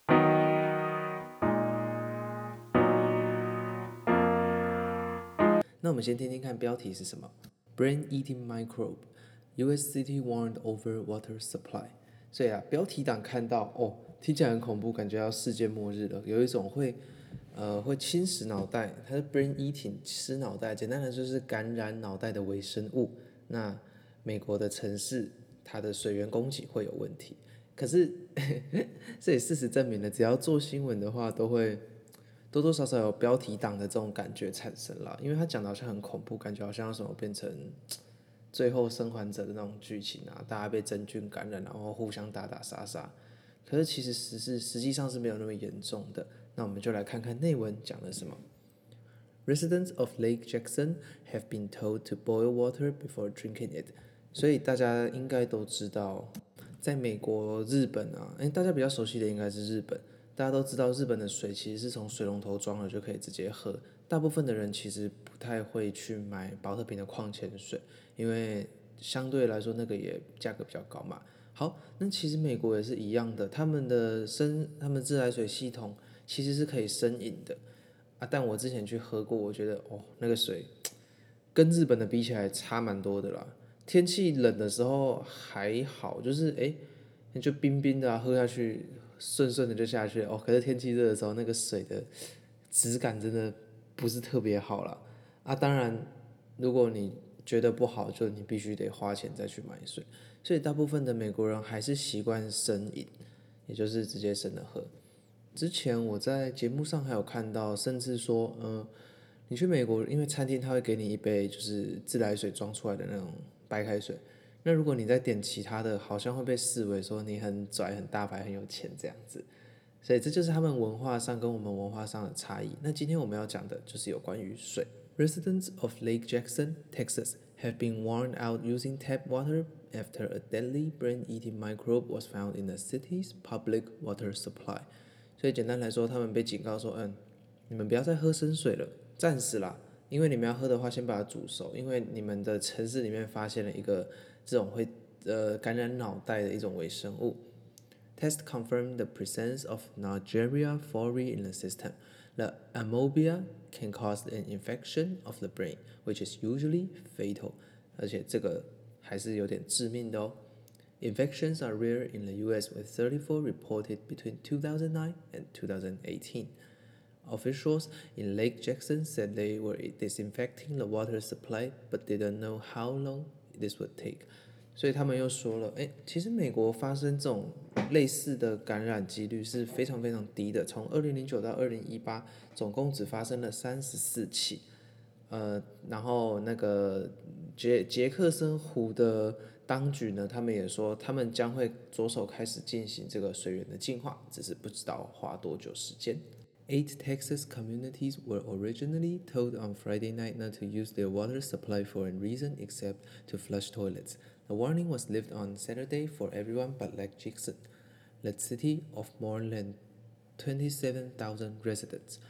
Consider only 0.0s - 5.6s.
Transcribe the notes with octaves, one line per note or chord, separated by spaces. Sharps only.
D#3 F#3 B3 D#4
A#2 G#3 D#4
A#2 F#3 B3 D#4
F2 F3 A#3
F3 G#3 D#4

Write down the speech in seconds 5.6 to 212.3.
那我们先听听看标题是什么：Brain-eating microbe, U.S. city warned over water supply。所以啊，标题党看到哦。听起来很恐怖，感觉要世界末日了。有一种会，呃，会侵蚀脑袋，它是 brain eating，吃脑袋。简单的就是感染脑袋的微生物。那美国的城市，它的水源供给会有问题。可是，这也事实证明了，只要做新闻的话，都会多多少少有标题党的这种感觉产生了。因为他讲的好像很恐怖，感觉好像要什么变成最后生还者的那种剧情啊，大家被真菌感染，然后互相打打杀杀。可是其实实是实际上是没有那么严重的。那我们就来看看内文讲了什么。Residents of Lake Jackson have been told to boil water before drinking it。所以大家应该都知道，在美国、日本啊，诶，大家比较熟悉的应该是日本。大家都知道，日本的水其实是从水龙头装了就可以直接喝。大部分的人其实不太会去买保特瓶的矿泉水，因为相对来说那个也价格比较高嘛。好，那其实美国也是一样的，他们的生，他们自来水系统其实是可以生饮的啊。但我之前去喝过，我觉得哦，那个水跟日本的比起来差蛮多的啦。天气冷的时候还好，就是诶，就冰冰的啊，喝下去顺顺的就下去哦。可是天气热的时候，那个水的质感真的不是特别好了啊。当然，如果你觉得不好，就你必须得花钱再去买水。所以大部分的美国人还是习惯生饮，也就是直接生的喝。之前我在节目上还有看到，甚至说，嗯、你去美国，因为餐厅他会给你一杯就是自来水装出来的那种白开水。那如果你再点其他的，好像会被视为说你很拽、很大牌、很有钱这样子。所以这就是他们文化上跟我们文化上的差异。那今天我们要讲的就是有关于水。Residents of Lake Jackson, Texas, have been warned out using tap water. After a deadly brain-eating microbe was found in the city's public water supply，所以简单来说，他们被警告说，嗯，你们不要再喝生水了，暂时啦，因为你们要喝的话，先把它煮熟，因为你们的城市里面发现了一个这种会呃感染脑袋的一种微生物。Test confirmed the presence of Naegleria fori in the system. The amoeba can cause an infection of the brain, which is usually fatal. 而且这个。还是有点致命的哦。Infections are rare in the U.S. with 34 reported between 2009 and 2018. Officials in Lake Jackson said they were disinfecting the water supply, but didn't know how long this would take. 所以他们又说了，诶，其实美国发生这种类似的感染几率是非常非常低的。从2009到2018，总共只发生了三十四起。呃，然后那个杰杰克森湖的当局呢，他们也说，他们将会着手开始进行这个水源的净化，只是不知道花多久时间。Eight Texas communities were originally told on Friday night not to use their water supply for any reason except to flush toilets. The warning was lifted on Saturday for everyone but Lake Jackson, the city of more than Twenty-seven thousand residents。